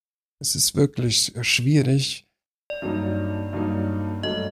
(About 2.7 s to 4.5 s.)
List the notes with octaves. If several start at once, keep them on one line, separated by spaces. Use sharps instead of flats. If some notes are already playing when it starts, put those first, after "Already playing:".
Already playing: D5
G2 F#3 A#3 D#4
G2 F#3 A#3 D#4
G2 F#3 A3 D4 D#5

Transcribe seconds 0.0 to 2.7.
es ist wirklich schwierig,